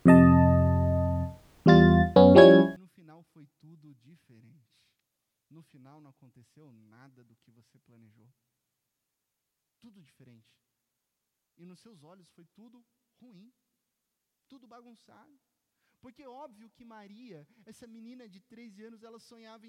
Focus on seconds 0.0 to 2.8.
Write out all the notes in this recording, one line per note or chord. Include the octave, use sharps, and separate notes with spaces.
F2 C3 D#5 A5
E2 G3 F4 A6
F#2 B3 C#4
F3 G3 C#4 E4 C#5 G#6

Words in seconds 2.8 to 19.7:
no final foi tudo diferente? No final não aconteceu nada do que você planejou. Tudo diferente. E nos seus olhos foi tudo ruim, tudo bagunçado. Porque óbvio que Maria, essa menina de 13 anos, ela sonhava